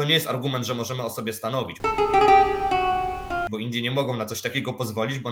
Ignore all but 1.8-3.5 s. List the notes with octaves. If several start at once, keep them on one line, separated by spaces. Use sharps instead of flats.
A4
G#4
G4
G#4
G4
F#4
F4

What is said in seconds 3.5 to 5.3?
bo Indie nie mogą na coś takiego pozwolić, bo